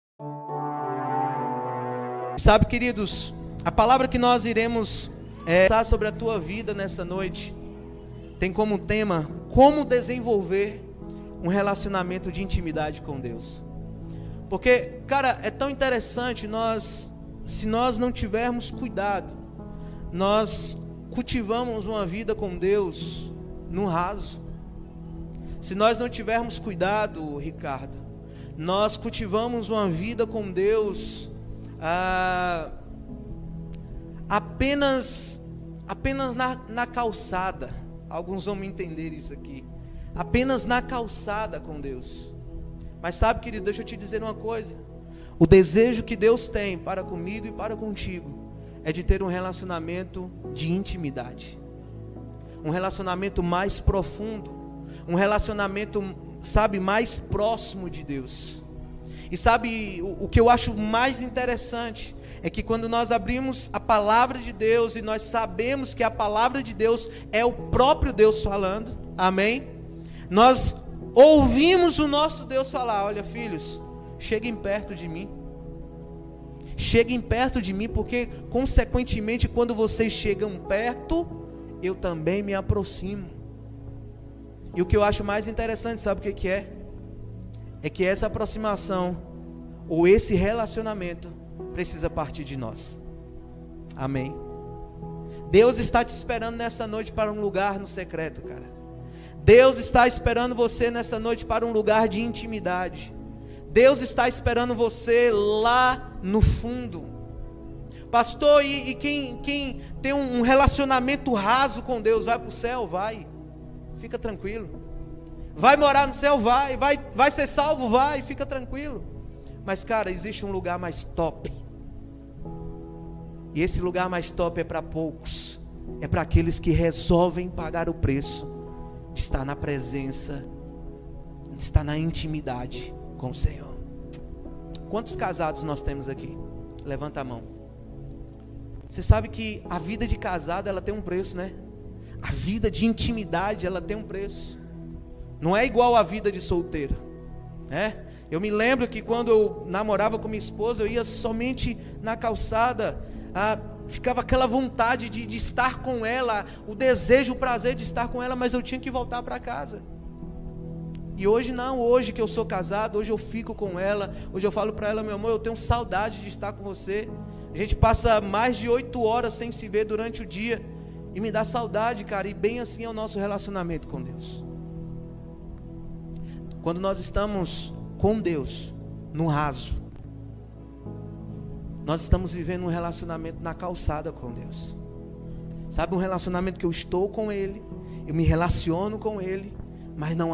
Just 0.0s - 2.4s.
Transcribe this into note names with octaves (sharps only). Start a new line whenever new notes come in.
D3 A3
D3 C4 F#4 A4
C3 A3
C4 F#4 A4
B2 B3
F#4 C5 E5
B3
F#4 C5 E5